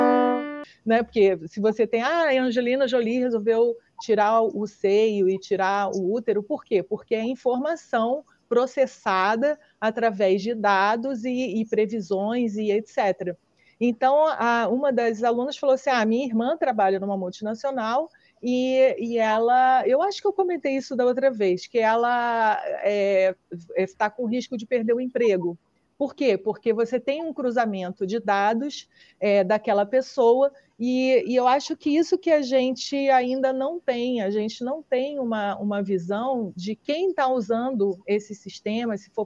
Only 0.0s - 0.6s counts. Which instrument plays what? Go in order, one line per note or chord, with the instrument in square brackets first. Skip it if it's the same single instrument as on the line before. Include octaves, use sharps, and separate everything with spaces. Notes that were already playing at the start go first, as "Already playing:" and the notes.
Already playing: [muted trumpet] B3 [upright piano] D4